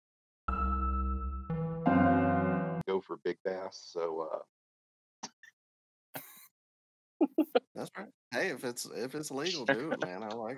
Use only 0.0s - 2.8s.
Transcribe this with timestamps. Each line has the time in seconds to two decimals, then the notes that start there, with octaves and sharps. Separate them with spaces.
0.48 C2 E6
1.50 E3
1.86 F#2 C4 F5